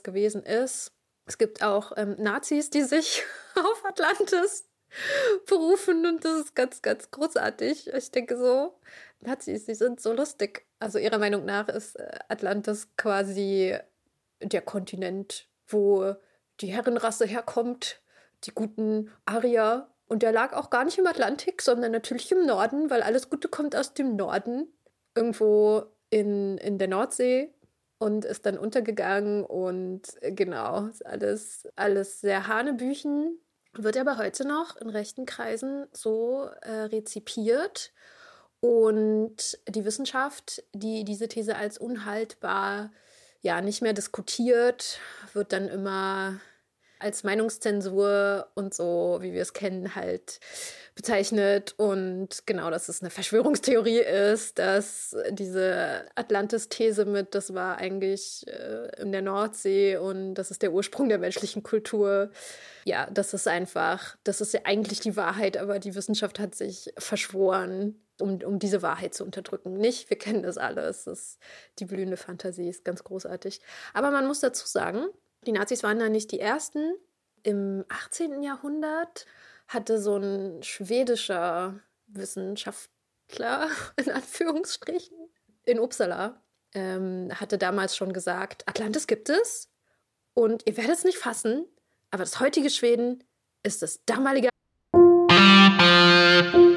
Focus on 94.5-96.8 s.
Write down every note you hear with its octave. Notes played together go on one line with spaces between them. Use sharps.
F4
F3
G3
F3
F4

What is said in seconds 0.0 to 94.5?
gewesen ist. Es gibt auch ähm, Nazis, die sich auf Atlantis berufen und das ist ganz, ganz großartig. Ich denke so, Nazis, die sind so lustig. Also ihrer Meinung nach ist äh, Atlantis quasi der Kontinent, wo die Herrenrasse herkommt, die guten Arier. Und der lag auch gar nicht im Atlantik, sondern natürlich im Norden, weil alles Gute kommt aus dem Norden. Irgendwo in, in der Nordsee und ist dann untergegangen und äh, genau, alles, alles sehr Hanebüchen wird aber heute noch in rechten Kreisen so äh, rezipiert. Und die Wissenschaft, die diese These als unhaltbar ja nicht mehr diskutiert, wird dann immer als Meinungszensur und so, wie wir es kennen, halt bezeichnet. Und genau, dass es eine Verschwörungstheorie ist, dass diese Atlantis-These mit, das war eigentlich äh, in der Nordsee und das ist der Ursprung der menschlichen Kultur. Ja, das ist einfach, das ist ja eigentlich die Wahrheit, aber die Wissenschaft hat sich verschworen, um, um diese Wahrheit zu unterdrücken. Nicht, wir kennen das alles. Das ist die blühende Fantasie, ist ganz großartig. Aber man muss dazu sagen, die Nazis waren da nicht die ersten. Im 18. Jahrhundert hatte so ein schwedischer Wissenschaftler, in Anführungsstrichen, in Uppsala, ähm, hatte damals schon gesagt, Atlantis gibt es und ihr werdet es nicht fassen, aber das heutige Schweden ist das damalige